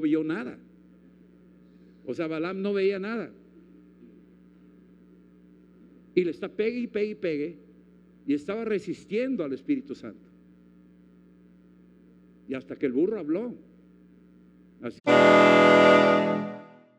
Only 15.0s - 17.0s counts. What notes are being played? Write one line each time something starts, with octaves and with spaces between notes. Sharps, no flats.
B2 E3 G#3 D4